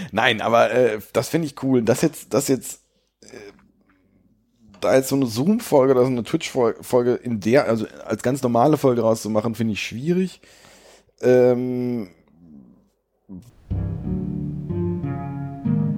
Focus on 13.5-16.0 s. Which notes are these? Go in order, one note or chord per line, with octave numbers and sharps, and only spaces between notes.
C2 G2 E3
D2 F#3
G2 F3
C#3
A2 D#3 G#3 A#3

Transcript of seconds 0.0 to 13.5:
Nein, aber äh, das finde ich cool. Das jetzt, das jetzt, äh, da jetzt so eine Zoom-Folge oder so eine Twitch-Folge in der, also als ganz normale Folge rauszumachen, finde ich schwierig. Ähm,